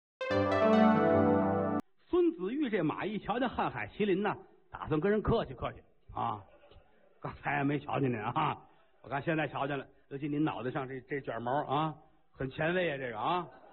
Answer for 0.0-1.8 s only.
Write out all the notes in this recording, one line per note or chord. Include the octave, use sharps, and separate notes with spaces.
C5
G2 D5
G2
E5
A3
F#5
A3
E3
G2
G2
G2